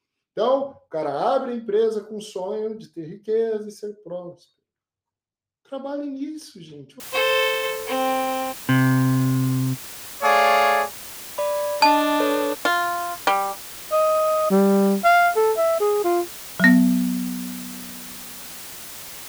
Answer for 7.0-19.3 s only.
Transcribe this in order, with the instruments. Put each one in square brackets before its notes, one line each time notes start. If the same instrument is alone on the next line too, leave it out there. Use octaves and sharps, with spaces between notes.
[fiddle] A4 C5
C4
[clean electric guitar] C3
[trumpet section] A3 G#4 C#5 D5 F5
[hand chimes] D5 B5
[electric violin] D4 [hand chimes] D#5 [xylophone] A5
[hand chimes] A4 B4 C#5
[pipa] F4
G3
[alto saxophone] D#5
G3
F5
A4
E5
G#4
F4
[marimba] F#3 B3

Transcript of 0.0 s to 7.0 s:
Então, o cara abre a empresa com o sonho de ter riqueza e ser próspero. Trabalhem nisso, gente.